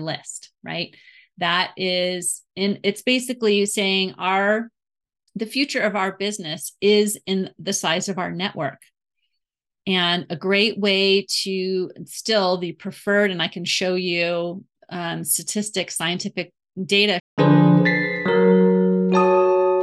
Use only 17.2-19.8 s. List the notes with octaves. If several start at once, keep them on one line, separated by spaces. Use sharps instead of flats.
D3 F3 D4 G#4 B4 C5
A6 B6 C7
F#3 A#4
F#4 C#5 A5 D#6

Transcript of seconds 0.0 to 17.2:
list, right? That is, and it's basically saying our the future of our business is in the size of our network. And a great way to still the preferred, and I can show you um, statistics, scientific data